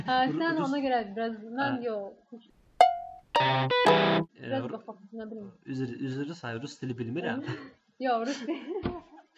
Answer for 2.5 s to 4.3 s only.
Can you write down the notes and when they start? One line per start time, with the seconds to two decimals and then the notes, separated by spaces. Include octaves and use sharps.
2.81 F5 F#5
3.36 C3 D5 A#5
3.71 B4
3.86 E3 G3 E4 G#4 B4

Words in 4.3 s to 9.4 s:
E, Biraz baxaq, nə bilim. Üzr üzrlü say rus dili bilmirəm. Yox, rus deyil.